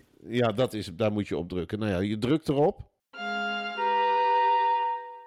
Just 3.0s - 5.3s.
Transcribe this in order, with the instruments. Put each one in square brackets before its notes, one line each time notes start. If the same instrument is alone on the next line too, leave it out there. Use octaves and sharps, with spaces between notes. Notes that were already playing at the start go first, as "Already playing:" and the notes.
[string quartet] G#3 F5 F6
[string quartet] G4 B4 [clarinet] A#5